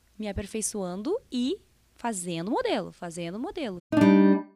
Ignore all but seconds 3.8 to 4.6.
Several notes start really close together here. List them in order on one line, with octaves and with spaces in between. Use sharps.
D#4 D4 G3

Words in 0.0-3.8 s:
me aperfeiçoando e fazendo modelo, fazendo modelo.